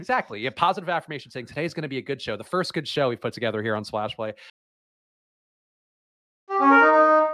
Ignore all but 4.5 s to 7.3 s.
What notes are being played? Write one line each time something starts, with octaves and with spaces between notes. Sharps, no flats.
G4
C#4
A#4
D#4
D#4